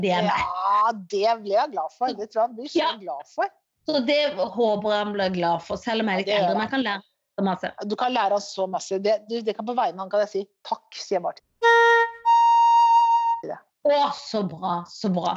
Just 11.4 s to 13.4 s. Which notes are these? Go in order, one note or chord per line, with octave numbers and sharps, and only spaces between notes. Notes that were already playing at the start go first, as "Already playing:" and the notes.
A#4
A#5